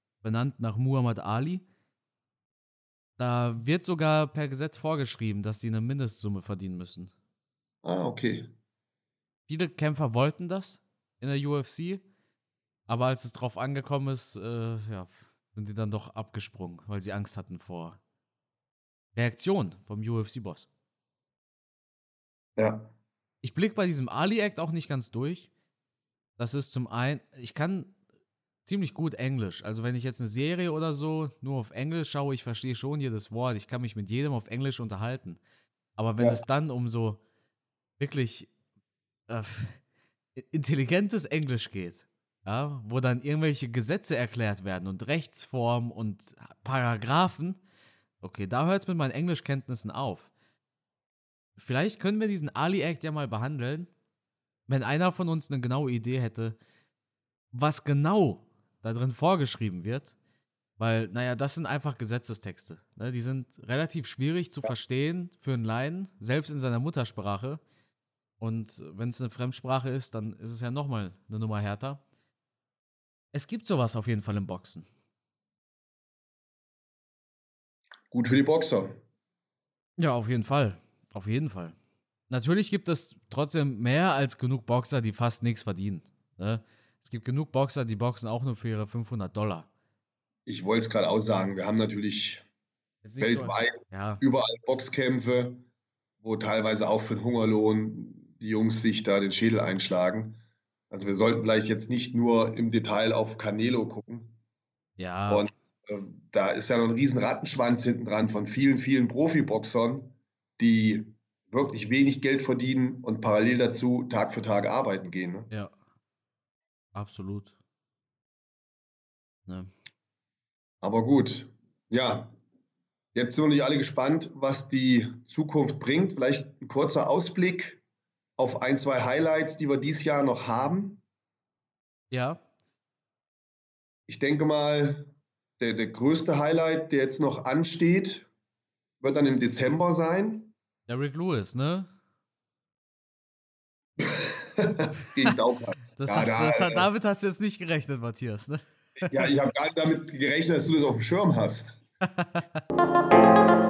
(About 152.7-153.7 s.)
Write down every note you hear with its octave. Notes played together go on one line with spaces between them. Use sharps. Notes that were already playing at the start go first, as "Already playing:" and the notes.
Already playing: F2 D3 G#3
F4
F4
A2 F3 A3 C4 G#4
G#4
G#4
F4